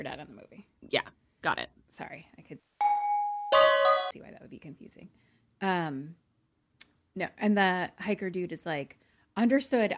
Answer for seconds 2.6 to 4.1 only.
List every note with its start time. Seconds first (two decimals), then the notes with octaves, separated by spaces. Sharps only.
2.81 G#5
3.52 C#5 D#5 C6 C#6 D#6 B6
3.85 F#5 D#6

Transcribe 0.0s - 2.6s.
dad in the movie. Yeah, got it. Sorry, I could